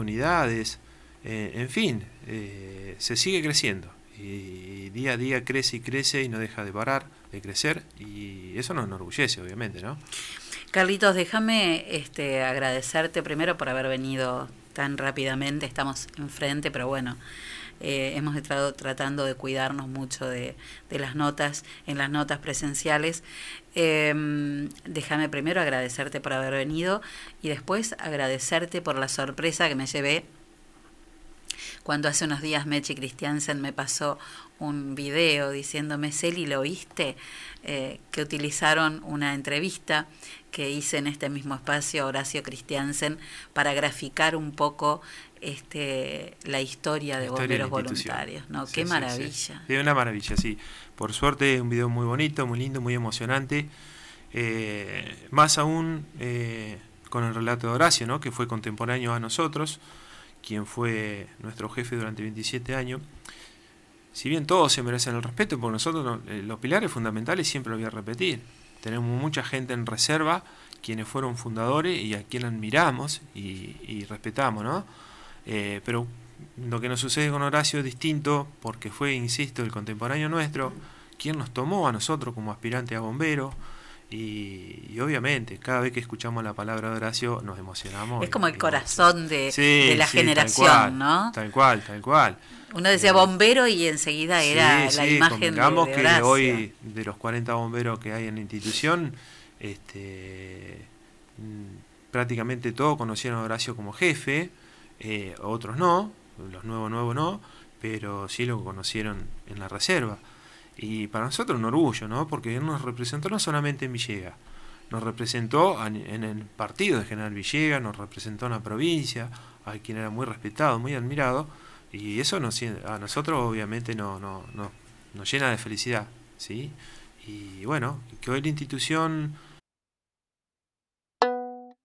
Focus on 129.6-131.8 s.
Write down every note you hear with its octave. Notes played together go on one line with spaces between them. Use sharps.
B3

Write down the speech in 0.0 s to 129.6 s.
unidades, en fin, se sigue creciendo y día a día crece y crece y no deja de parar, de crecer y eso nos enorgullece, obviamente, ¿no? Carlitos, déjame este, agradecerte primero por haber venido tan rápidamente. Estamos enfrente, pero bueno, eh, hemos estado tratando de cuidarnos mucho de, de las notas, en las notas presenciales. Eh, déjame primero agradecerte por haber venido y después agradecerte por la sorpresa que me llevé cuando hace unos días Mechi Christiansen me pasó un video diciéndome, Celi, ¿lo oíste? Eh, que utilizaron una entrevista que hice en este mismo espacio a Horacio Christiansen para graficar un poco este la historia de La historia bomberos voluntarios. ¿no? Sí, Qué sí, maravilla. Sí, Sí, una maravilla, sí. Por suerte, un video muy bonito, muy lindo, muy emocionante. Eh, más aún eh, con el relato de Horacio, ¿no? que fue contemporáneo a nosotros, quien fue nuestro jefe durante 27 años. Si bien todos se merecen el respeto, porque nosotros no- eh, los pilares fundamentales siempre lo voy a repetir. Tenemos mucha gente en reserva, quienes fueron fundadores y a quien admiramos y, y respetamos, ¿no? Eh, pero lo que nos sucede con Horacio es distinto porque fue, insisto, el contemporáneo nuestro, quien nos tomó a nosotros como aspirante a bombero. Y, y obviamente, cada vez que escuchamos la palabra de Horacio nos emocionamos. Es como el corazón de, Sí, de la sí, tal generación, cual, ¿no? Tal cual, tal cual. Uno decía bombero y enseguida era Sí, la imagen de, de que Horacio. hoy de los 40 bomberos que hay en la institución, este, mm, prácticamente todos conocieron a Horacio como jefe, eh, otros no, los nuevos nuevos no, pero sí lo conocieron en la reserva. Y para nosotros un orgullo, ¿no? Porque él nos representó no solamente en Villegas, nos representó en el partido de General Villegas, nos representó en la provincia, a quien era muy respetado, muy admirado, y eso nos, a nosotros obviamente no, no, no- nos llena de felicidad, ¿sí? Y bueno, que hoy la institución